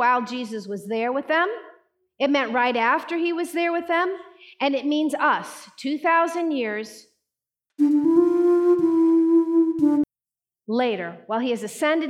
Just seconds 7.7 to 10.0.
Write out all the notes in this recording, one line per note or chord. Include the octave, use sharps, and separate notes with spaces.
D4
D4
E4
F4
E4
D4